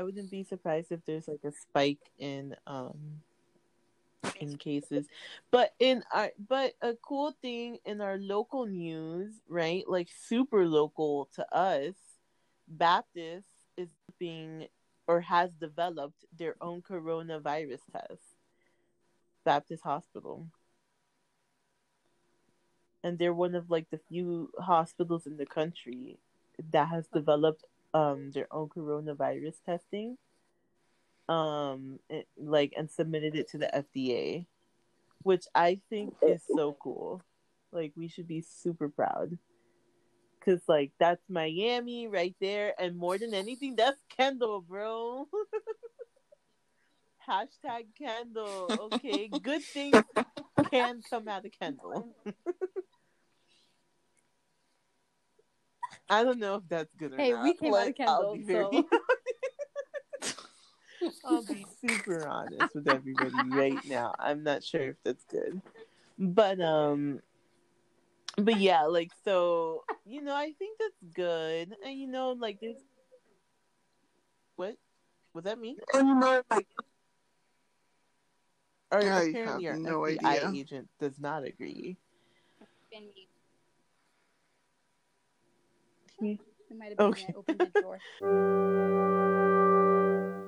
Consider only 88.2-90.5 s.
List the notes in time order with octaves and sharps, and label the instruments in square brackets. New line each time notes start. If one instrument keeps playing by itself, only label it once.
[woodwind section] G2 F#3 G4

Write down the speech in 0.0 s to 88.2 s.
wouldn't be surprised if there's like a spike in um in cases. But in our but a cool thing in our local news, right? Like super local to us, Baptist is being or has developed their own coronavirus test. Baptist Hospital. And they're one of like the few hospitals in the country that has developed um their own coronavirus testing um it, like and submitted it to the FDA which I think is so cool Like we should be super proud. Cause like that's Miami right there, and more than anything, that's Kendall, bro. Hashtag Kendall. Okay, good things can come out of Kendall. I don't know if that's good or Hey, not. we came out of Like, I'll Kendall, be very- I'll be super honest with everybody right now. I'm not sure if that's good. But um but yeah, like so you know, I think that's good. And you know, like there's what? Was that me? Oh, you know, like Or I apparently have our no FBI idea. agent does not agree. It might have been Okay. me. Opened the drawer.